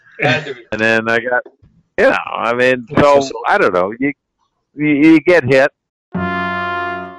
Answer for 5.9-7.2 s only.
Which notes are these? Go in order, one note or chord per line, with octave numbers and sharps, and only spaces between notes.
F#2 F4